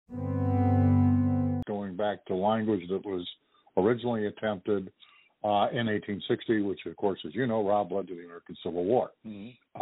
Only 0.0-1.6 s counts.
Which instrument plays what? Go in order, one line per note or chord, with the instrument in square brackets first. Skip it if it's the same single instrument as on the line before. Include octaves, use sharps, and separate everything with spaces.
[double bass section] G2 D3 B3 C4